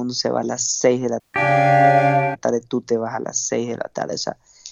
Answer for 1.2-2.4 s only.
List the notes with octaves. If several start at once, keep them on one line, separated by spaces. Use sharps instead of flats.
C#3 D4 G4 C#5 F5 G#5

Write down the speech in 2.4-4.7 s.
tarde, tú te vas a las 6 de la tarde. O sea,